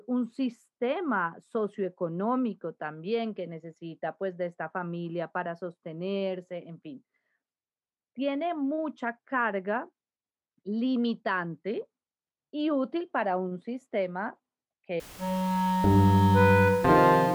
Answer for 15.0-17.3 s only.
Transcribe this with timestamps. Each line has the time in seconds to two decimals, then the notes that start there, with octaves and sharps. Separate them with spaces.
15.20 F#3
15.84 G2
16.35 B4
16.84 C3 D#3 F3 F4